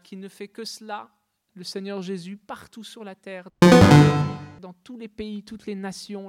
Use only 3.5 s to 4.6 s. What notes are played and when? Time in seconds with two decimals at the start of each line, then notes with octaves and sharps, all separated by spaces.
3.62 F3
3.72 B3
3.81 G2
3.91 D3